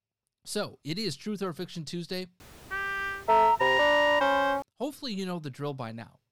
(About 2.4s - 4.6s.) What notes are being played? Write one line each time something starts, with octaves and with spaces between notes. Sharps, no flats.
G4
A3 E5 A#5
C3 A#5 B5
D4
C#4 C5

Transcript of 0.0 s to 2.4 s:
So, it is Truth or Fiction Tuesday.